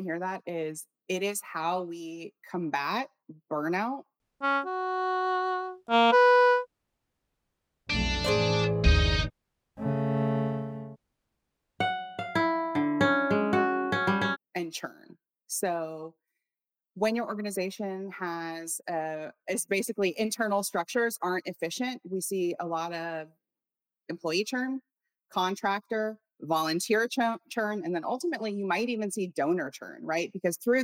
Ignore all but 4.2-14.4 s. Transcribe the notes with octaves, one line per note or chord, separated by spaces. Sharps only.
C#4
F#4
A#3
B4
F1 B1 A3 D4
A1 E3 G#4 C5 D5
F#1 D2 D#4 D#5
C#3 A3
F#5
F5
E4
D3
C#4
G#3
F#4
C#4
G3
C#4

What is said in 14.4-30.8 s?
and churn. So, when your organization has uh, is basically internal structures aren't efficient, we see a lot of employee churn, contractor, volunteer ch- churn, and then ultimately you might even see donor churn, right? Because through